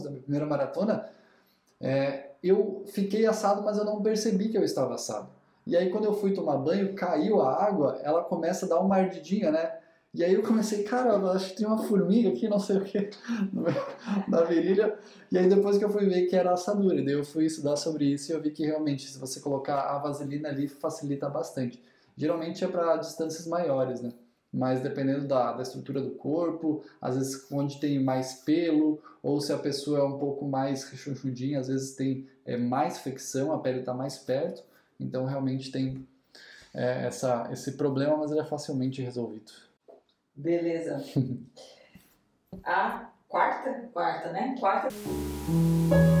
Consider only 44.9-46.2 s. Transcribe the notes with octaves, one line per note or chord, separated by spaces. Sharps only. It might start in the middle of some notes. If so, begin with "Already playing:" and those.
Already playing: G#3
D2
E3
E2 C#5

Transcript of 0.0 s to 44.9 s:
da minha primeira maratona, é, eu fiquei assado, mas eu não percebi que eu estava assado. E aí quando eu fui tomar banho, caiu a água, ela começa a dar uma ardidinha, né? E aí eu comecei, caramba, acho que tem uma formiga aqui, não sei o que, na virilha. E aí depois que eu fui ver que era assadura, daí eu fui estudar sobre isso e eu vi que realmente se você colocar a vaselina ali facilita bastante. Geralmente é para distâncias maiores, né? Mas dependendo da, da estrutura do corpo, às vezes onde tem mais pelo, ou se a pessoa é um pouco mais rechonchudinha, às vezes tem é, mais fricção, a pele está mais perto, então realmente tem é, essa, esse problema, mas ele é facilmente resolvido. Beleza. a quarta, quarta, né? Quarta